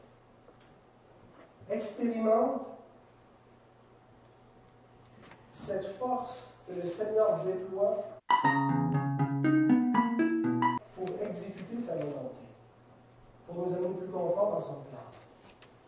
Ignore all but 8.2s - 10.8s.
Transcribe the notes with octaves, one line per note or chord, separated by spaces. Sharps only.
B5
C#3 A#5
E2
C#3
C#3
D#4
B3
A#3 B5
E4
B2
B5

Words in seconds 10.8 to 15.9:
pour exécuter sa volonté, pour nous amener plus confort dans son plan.